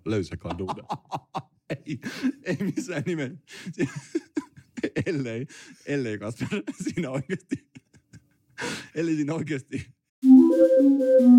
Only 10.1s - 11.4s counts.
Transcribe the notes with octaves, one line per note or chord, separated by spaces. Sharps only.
C4
E4
C5
C5
C#4
C5
B3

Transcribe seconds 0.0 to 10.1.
löysä kanuuna. Ei, ei missään nimessä. ellei, ellei Kasper, siinä oikeasti, ellei siinä oikeasti